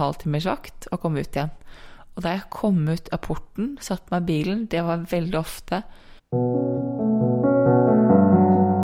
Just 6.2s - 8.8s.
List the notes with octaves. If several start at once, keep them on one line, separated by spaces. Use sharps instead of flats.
B2
C#4
B2
A3
B2
C#4
B2
A3
G2
F#3
G2